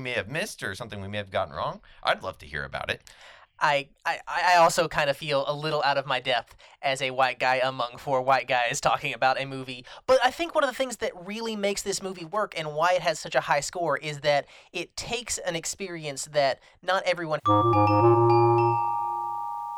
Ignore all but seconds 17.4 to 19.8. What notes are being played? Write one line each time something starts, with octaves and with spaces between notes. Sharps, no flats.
G#2 D6
A#2
G#2 G#5
G#2 A#5
A#2
A#2
G#5
A#5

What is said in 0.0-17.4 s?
may have missed or something we may have gotten wrong, I'd love to hear about it. I, I, I also kind of feel a little out of my depth as a white guy among four white guys talking about a movie. But I think one of the things that really makes this movie work and why it has such a high score is that it takes an experience that not everyone